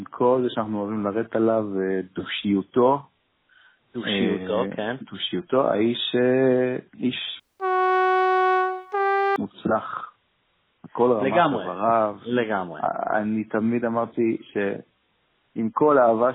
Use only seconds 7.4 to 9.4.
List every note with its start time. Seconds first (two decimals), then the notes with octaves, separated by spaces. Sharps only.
7.62 F#4
8.95 G4